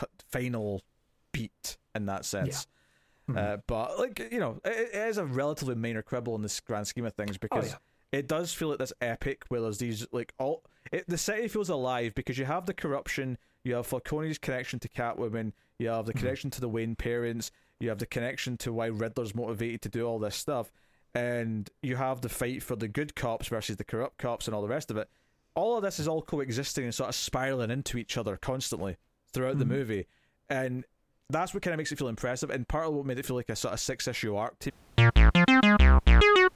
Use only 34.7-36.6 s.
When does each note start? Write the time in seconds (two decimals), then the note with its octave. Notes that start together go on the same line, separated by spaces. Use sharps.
34.98 A#2
35.16 A1
35.35 F3
35.48 C4
35.63 G#3
35.79 C2
36.07 A#1
36.21 G#4
36.36 F#4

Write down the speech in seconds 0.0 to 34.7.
final beat in that sense. Mm-hmm. Uh, but like you know, it, it is a relatively minor quibble in this grand scheme of things because Oh, it does feel like this epic where there's these like all it, the city feels alive because you have the corruption, you have Falcone's connection to Catwoman, you have the Mm-hmm. connection to the Wayne parents, you have the connection to why Riddler's motivated to do all this stuff, and you have the fight for the good cops versus the corrupt cops and all the rest of it. All of this is all coexisting and sort of spiraling into each other constantly throughout Mm-hmm. the movie, and that's what kind of makes it feel impressive. And part of what made it feel like a sort of six issue arc to